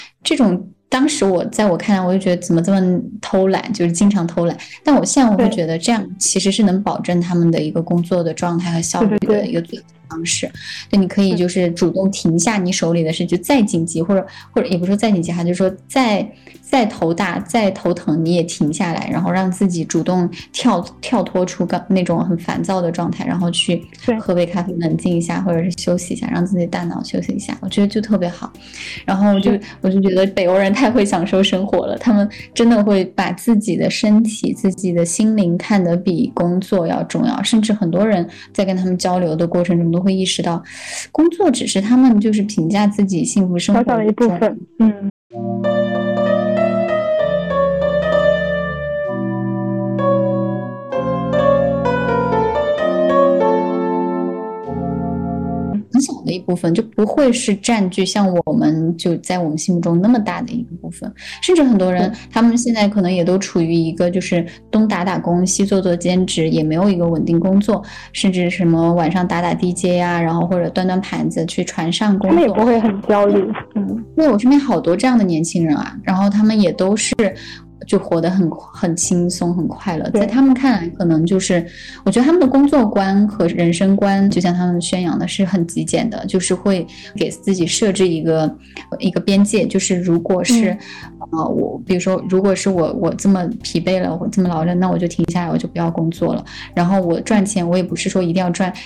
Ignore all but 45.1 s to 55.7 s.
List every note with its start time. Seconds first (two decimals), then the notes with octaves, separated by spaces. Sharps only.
45.33 A#2 G3 A#3
45.64 D5
45.95 D5
46.17 D5
46.26 D#5
46.57 E5
46.88 D#5
47.19 D2 D3 F3 D5
47.50 C#5
47.81 D5
48.02 D#5
48.12 D5
49.06 B2 G3 B3 E4
49.99 C#5
50.92 D2 C3 F3 A#3 C#4 C5
51.33 D5
51.39 C#5
51.85 B4
52.08 A#4
52.32 A4
52.55 D5
52.78 F#3 A3 C4 F4 D#5
53.09 C#5
53.40 A4
54.65 E2 C#3 F3 A#3 C#4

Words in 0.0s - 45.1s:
这种，当时我在我看来，我就觉得怎么这么偷懒，就是经常偷懒。但我现在我会觉得这样其实是能保证他们的一个工作的状态和效率的一个最。方式，那你可以就是主动停下你手里的事，就再紧急或者或者也不说再紧急哈，就是说再再头大再头疼你也停下来，然后让自己主动跳跳脱出刚那种很烦躁的状态，然后去喝杯咖啡冷静一下，或者是休息一下，让自己大脑休息一下，我觉得就特别好。然后我就我就觉得北欧人太会享受生活了，他们真的会把自己的身体、自己的心灵看得比工作要重要，甚至很多人在跟他们交流的过程中。都会意识到，工作只是他们就是评价自己幸福生活的一部分，嗯，